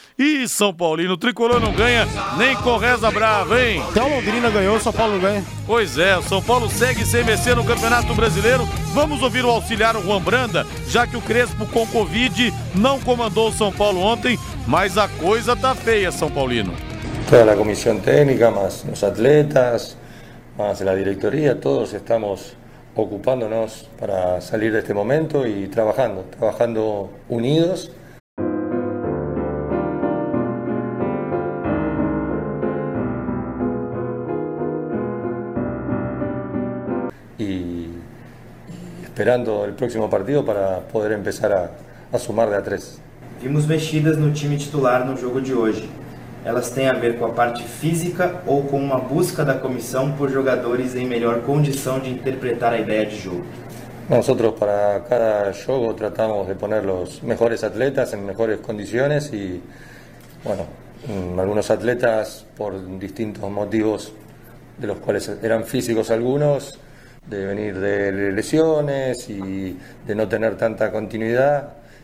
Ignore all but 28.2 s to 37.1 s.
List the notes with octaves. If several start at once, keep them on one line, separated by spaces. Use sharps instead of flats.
G#2 F3 B3 F4
G#2 F3 B3 F4
D2 D3 G3 C4 F4
D2 D3 G3 C4 F4
C3 D#3 G3 D4 F4
C3 D#3 G3 D4 F4
B2 G#3 D4 F4
B2 G#3 D4 F4
D3 G3 C4 F4
D3 G3 C4 F4
C2 C3 D#3 G#3 D4
C2 C3 D#3 G#3 D4
D3 G#3 C4 F4
D3 G#3 C4 F4
C2 B2 G3
C2 B2 G3
B2 G#3 B3 F4 G#4
B2 G#3 B3 F4 G#4
D#3 B3 F4 G#4
D#3 B3 F4 G#4
B2 G#3 B3 F4
B2 G#3 B3 F4
C2 B2 G3 D4
C2 B2 G3 D4
B2 G3 D4
B2 G3 D4
C3 G3 B3 F4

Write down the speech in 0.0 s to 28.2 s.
Ih, São Paulino, o tricolor não ganha nem com reza brava, hein? Até o Londrina ganhou, o São Paulo não ganha. Pois é, o São Paulo segue sem vencer no Campeonato Brasileiro. Vamos ouvir o auxiliar o Juan Branda, já que o Crespo com Covid não comandou o São Paulo ontem, mas a coisa tá feia, São Paulino. toda a comisión técnica, más los atletas, más la directoría, todos estamos ocupándonos para salir de este momento y trabajando, trabajando unidos